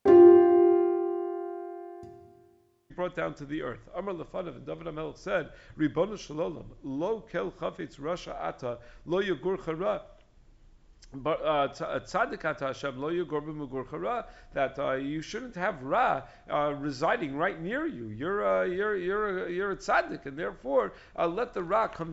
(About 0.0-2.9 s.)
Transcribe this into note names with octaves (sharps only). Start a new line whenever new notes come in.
F4 G4